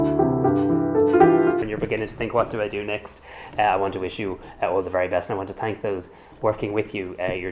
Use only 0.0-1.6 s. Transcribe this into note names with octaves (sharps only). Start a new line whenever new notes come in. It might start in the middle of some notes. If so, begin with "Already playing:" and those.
Already playing: D2 E4
C3 E3 G4
G2 G4
E3
G2 A4
F4
E3 G4
F4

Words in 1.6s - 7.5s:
and you're beginning to think, what do I do next? Uh, I want to wish you uh, all the very best, and I want to thank those working with you, uh, your